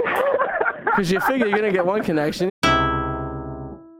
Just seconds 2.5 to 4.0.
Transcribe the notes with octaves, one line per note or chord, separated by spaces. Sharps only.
C#2 C3 E4